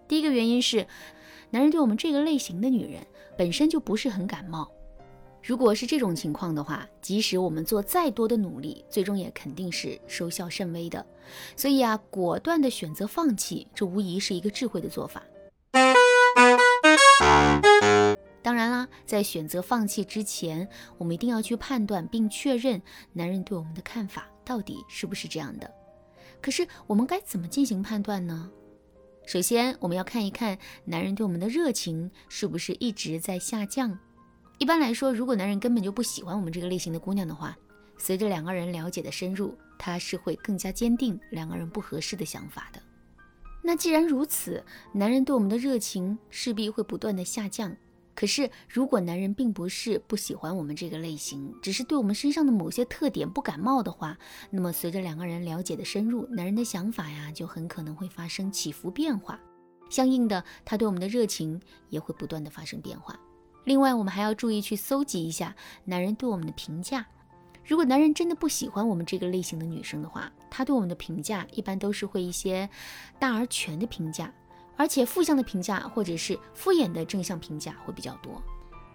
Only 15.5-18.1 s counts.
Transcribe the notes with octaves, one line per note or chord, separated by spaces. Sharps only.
C4
B4
B3
B4
D#4
C#5
D2
G#4
G#2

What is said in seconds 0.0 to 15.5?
第一个原因是，男人对我们这个类型的女人本身就不是很感冒。如果是这种情况的话，即使我们做再多的努力，最终也肯定是收效甚微的。所以啊，果断的选择放弃，这无疑是一个智慧的做法。